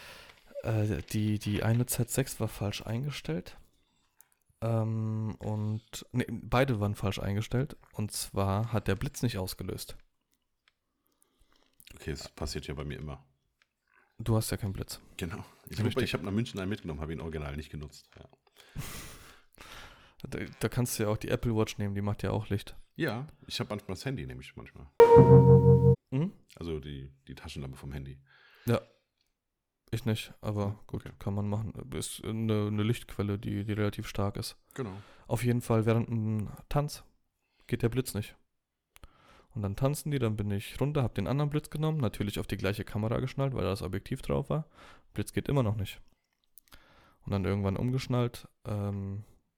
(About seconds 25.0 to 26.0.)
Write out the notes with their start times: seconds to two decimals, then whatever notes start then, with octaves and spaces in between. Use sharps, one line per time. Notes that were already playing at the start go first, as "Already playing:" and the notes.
Already playing: A#4
25.16 F2 C3 F#3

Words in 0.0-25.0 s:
äh, die, die eine Z6 war falsch eingestellt. Ähm, und nee, beide waren falsch eingestellt. Und zwar hat der Blitz nicht ausgelöst. Okay, das passiert ja bei mir immer. Du hast ja keinen Blitz. Genau. Ich habe hab nach München einen mitgenommen, habe ihn original nicht genutzt. Ja. Da, da kannst du ja auch die Apple Watch nehmen, die macht ja auch Licht. Ja, ich habe manchmal das Handy, nehme ich manchmal.